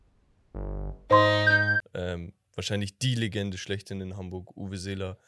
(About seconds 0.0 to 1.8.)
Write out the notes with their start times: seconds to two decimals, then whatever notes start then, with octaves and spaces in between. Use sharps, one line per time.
0.55 G1
1.11 G#2 D#4 C5 C6
1.47 G6